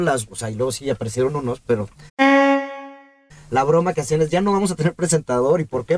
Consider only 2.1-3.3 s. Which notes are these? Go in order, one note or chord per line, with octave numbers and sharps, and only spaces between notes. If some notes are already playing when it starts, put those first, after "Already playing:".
C#4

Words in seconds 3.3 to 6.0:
la broma que hacían es ya no vamos a tener presentador y ¿por qué?